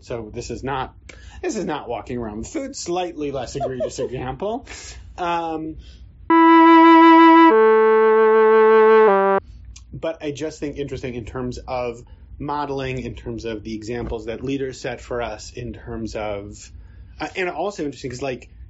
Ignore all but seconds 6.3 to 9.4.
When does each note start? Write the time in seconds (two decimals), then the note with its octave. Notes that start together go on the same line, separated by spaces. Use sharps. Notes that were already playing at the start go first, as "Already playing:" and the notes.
Already playing: E4
7.51 A3
9.08 G3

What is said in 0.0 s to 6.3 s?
So this is not this is not walking around with food. Slightly less egregious example, um,